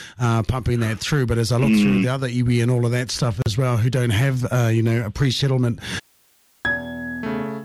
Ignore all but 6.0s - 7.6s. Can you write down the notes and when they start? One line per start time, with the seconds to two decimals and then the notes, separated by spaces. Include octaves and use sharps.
6.65 E2 B2 G#6
7.23 C#3 A3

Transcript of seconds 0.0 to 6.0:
pumping that through, but as I look mm. through the other iwi and all of that stuff as well, who don't have, uh, you know, a pre-settlement